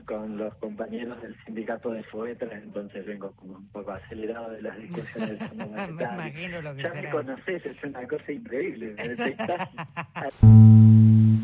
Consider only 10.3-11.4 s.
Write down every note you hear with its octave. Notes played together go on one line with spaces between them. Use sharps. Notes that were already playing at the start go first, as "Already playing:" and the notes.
A2